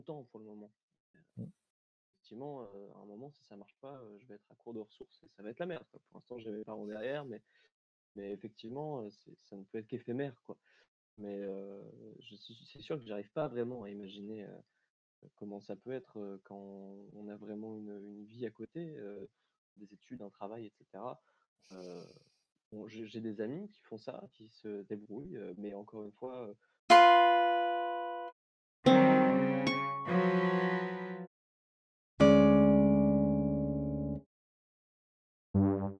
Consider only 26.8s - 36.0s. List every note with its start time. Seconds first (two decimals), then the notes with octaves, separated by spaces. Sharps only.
26.90 F4 B4 C6
28.86 D#3 F#3 G3 C4
29.35 C#3
29.67 C#6
30.06 F3 F#3 B4
32.20 D2 G#3 C#4 D5
35.54 G2